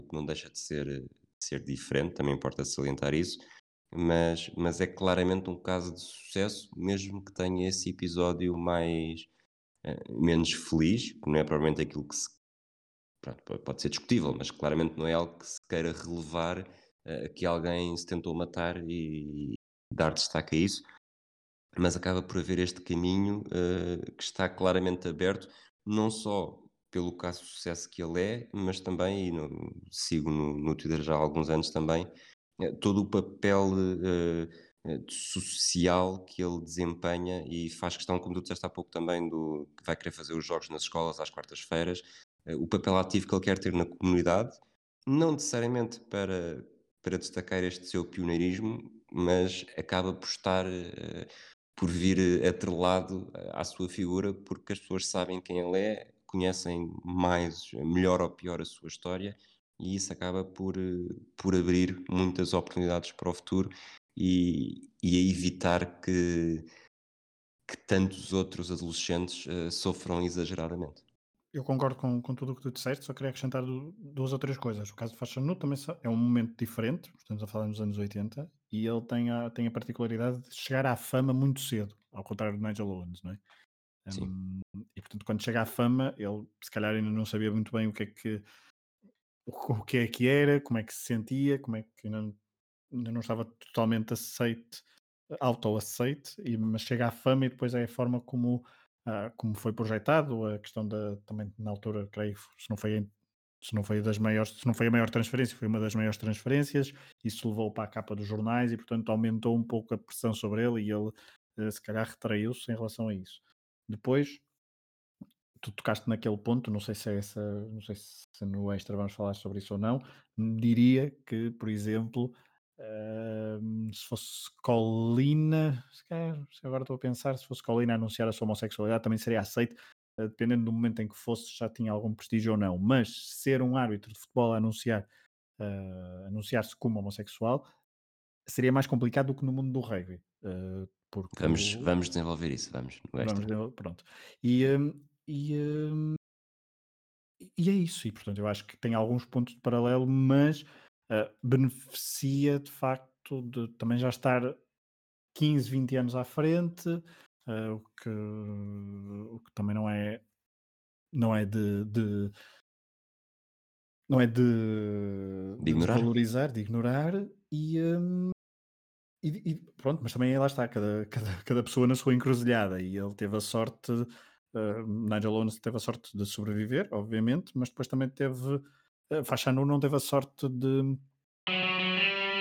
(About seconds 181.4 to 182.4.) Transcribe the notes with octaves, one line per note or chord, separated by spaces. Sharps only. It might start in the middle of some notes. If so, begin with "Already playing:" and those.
F#3
F#3
F#3
G3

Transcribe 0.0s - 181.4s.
que não deixa de ser, de ser diferente, também importa salientar isso, mas, mas é claramente um caso de sucesso, mesmo que tenha esse episódio mais uh, menos feliz, que não é provavelmente aquilo que se. Pronto, pode ser discutível, mas claramente não é algo que se queira relevar uh, que alguém se tentou matar e, dar destaque a isso, mas acaba por haver este caminho uh, que está claramente aberto, não só pelo caso de sucesso que ele é, mas também, e no, sigo no, no Twitter já há alguns anos também, uh, todo o papel social que ele desempenha e faz questão, como tu disseste há pouco também, do que vai querer fazer os jogos nas escolas às quartas-feiras, o papel ativo que ele quer ter na comunidade, não necessariamente para para destacar este seu pioneirismo, mas acaba por estar uh, por vir eh, atrelado à sua figura, porque as pessoas sabem quem ele é, conhecem mais, melhor ou pior a sua história, e isso acaba por, uh, por abrir muitas oportunidades para o futuro e, e evitar que, que tantos outros adolescentes uh, sofram exageradamente eu concordo com, com tudo o que tu disseste, só queria acrescentar duas ou três coisas. O caso de Fashion Nu também é um momento diferente, estamos a falar nos anos 80, e ele tem a, tem a particularidade de chegar à fama muito cedo, ao contrário do Nigel Owens, não é? Um, e portanto, quando chega à fama, ele se calhar ainda não sabia muito bem o que é que o, que é que era, como é que se sentia, como é que ainda, ainda não estava totalmente aceite, auto-aceite, mas chega à fama e depois é a forma como uh, como foi projetado, a questão da também na altura, creio, se não foi se não foi das maiores, se não foi a maior transferência, foi uma das maiores transferências, isso levou para a capa dos jornais e portanto aumentou um pouco a pressão sobre ele e ele uh, se calhar retraiu-se em relação a isso. Depois tu tocaste naquele ponto, não sei se é essa, não sei se no extra vamos falar sobre isso ou não, diria que, por exemplo, Uh, se fosse Colina, se calhar, agora estou a pensar, se fosse Colina anunciar a sua homossexualidade também seria aceito, uh, dependendo do momento em que fosse, já tinha algum prestígio ou não. Mas ser um árbitro de futebol a anunciar, uh, anunciar-se como homossexual seria mais complicado do que no mundo do rugby. porque vamos, vamos desenvolver isso, vamos. vamos pronto. E, um, e, um, e é isso, e portanto eu acho que tem alguns pontos de paralelo, mas uh, beneficia de facto de também já estar 15, 20 anos à frente, uh, o, que, o que também não é não é de, de não é de, de, ignorar. de valorizar, de ignorar e, um, e, e, pronto, mas também lá está, cada, cada, cada pessoa na sua encruzilhada e ele teve a sorte, uh, Nigel Owens teve a sorte de sobreviver, obviamente, mas depois também teve, Fachanu não teve a sorte de,